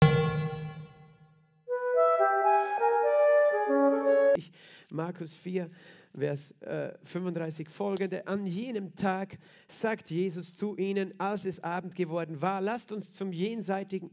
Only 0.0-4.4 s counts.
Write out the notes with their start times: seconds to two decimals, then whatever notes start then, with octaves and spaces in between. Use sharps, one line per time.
0.02 D#3
1.68 B4
1.95 E5
2.19 G4
2.43 G#5
2.79 A#4
3.03 D5
3.52 G#4
3.68 C#4
3.91 A4
4.04 C#5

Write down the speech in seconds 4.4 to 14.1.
ich Markus 4, Vers äh, 35 folgende. An jenem Tag sagt Jesus zu ihnen, als es Abend geworden war, lasst uns zum jenseitigen